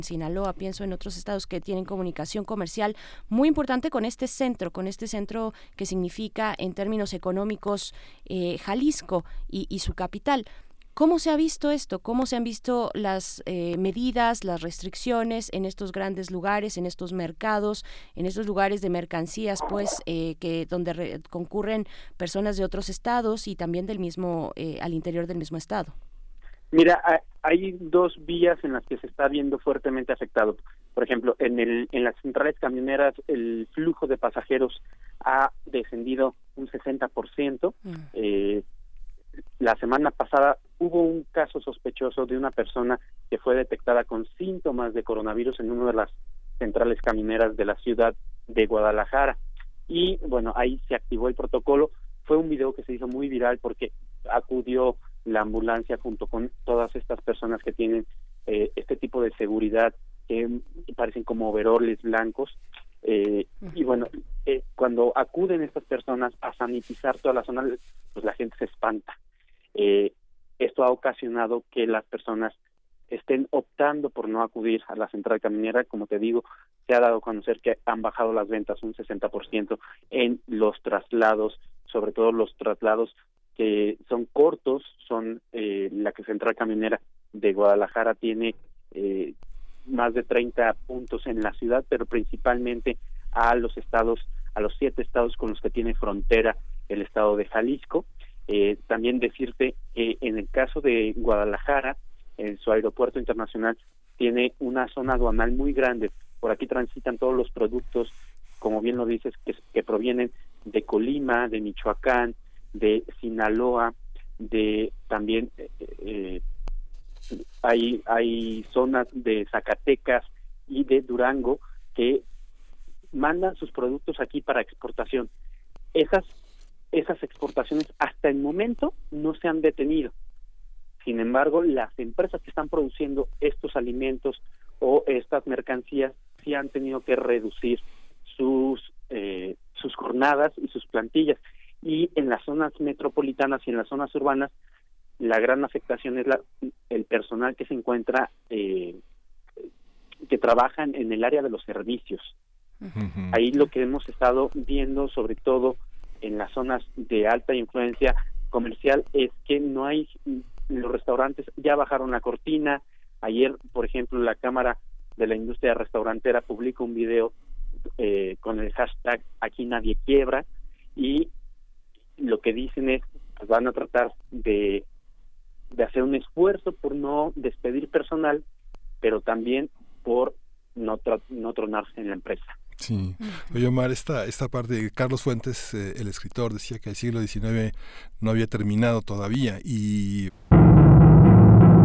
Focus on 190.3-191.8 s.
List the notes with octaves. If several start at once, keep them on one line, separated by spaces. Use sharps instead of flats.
B1 A2 D#3 F3
D3 E3
D#3 F3
B1 A2 E3 F#3
E3 F#3